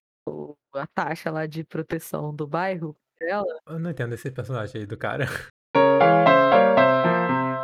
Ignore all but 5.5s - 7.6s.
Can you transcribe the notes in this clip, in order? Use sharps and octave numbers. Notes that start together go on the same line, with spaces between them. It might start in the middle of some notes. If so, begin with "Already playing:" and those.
C#3 A#4 C#5
E3 G#3 C#5 F5
C#3 C5 E5
G3 A#3 C#5 F5
C3 C5 E5
F3 A#3
C3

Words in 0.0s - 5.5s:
o- a taxa lá de proteção do bairro dela. Eu não entendo esse personagem aí do cara.